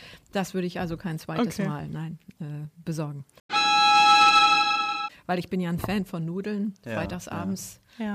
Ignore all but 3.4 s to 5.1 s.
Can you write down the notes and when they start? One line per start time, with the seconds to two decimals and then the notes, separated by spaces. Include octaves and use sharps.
3.51 G#5 E6